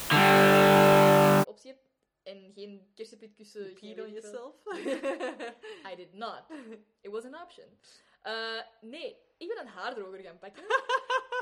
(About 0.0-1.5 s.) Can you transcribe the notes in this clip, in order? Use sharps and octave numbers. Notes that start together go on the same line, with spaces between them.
D3 G3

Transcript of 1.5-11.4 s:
optie hebt en geen kersenpitkussen... Peed on yourself? I did not. It was an option. Eh, nee, ik ben een haardroger gaan pakken.